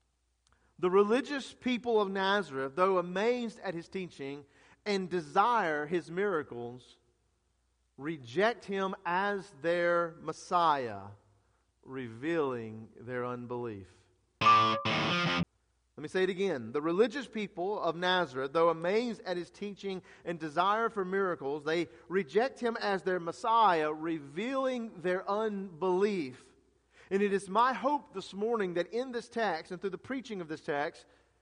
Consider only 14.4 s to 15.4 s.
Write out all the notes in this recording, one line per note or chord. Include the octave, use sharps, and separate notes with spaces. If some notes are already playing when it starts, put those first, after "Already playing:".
A2 C6 D6
D#2 A2
F3
F2 F3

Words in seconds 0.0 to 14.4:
the religious people of Nazareth, though amazed at his teaching and desire his miracles, reject him as their Messiah, revealing their unbelief.